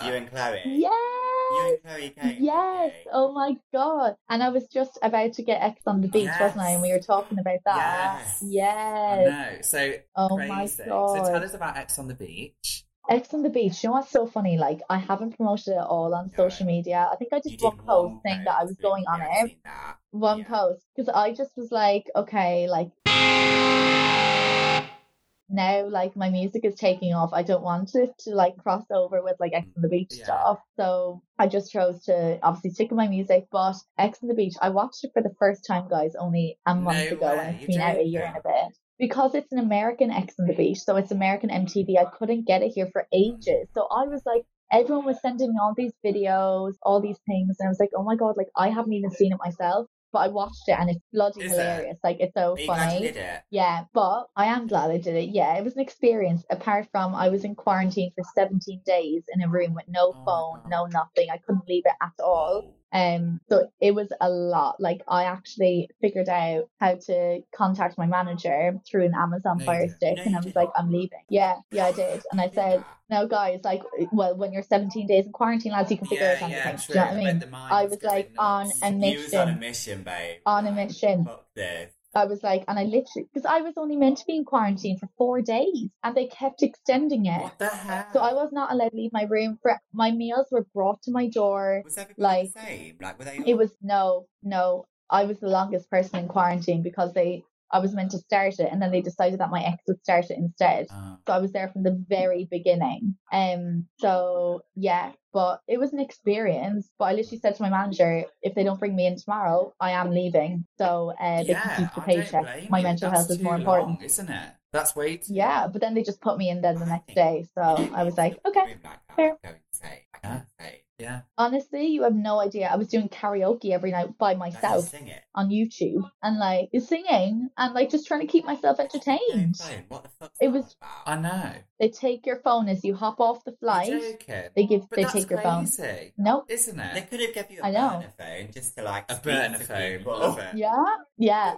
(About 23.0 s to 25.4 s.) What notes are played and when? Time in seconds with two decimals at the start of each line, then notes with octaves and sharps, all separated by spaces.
23.07 C4 G#4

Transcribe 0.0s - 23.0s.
You and Chloe. You Yes. and Chloe came. Yes. Oh my god. And I was just about to get Ex on the Beach, wasn't I? And we were talking about that. Yes. I know. So Oh crazy. my So tell us about Ex on the Beach. Ex on the Beach. You know what's so funny? Like I haven't promoted it all on Yeah. social media. I think I You did one did post one saying that I was going on yeah, it. One Yeah. post because I just was like, okay, like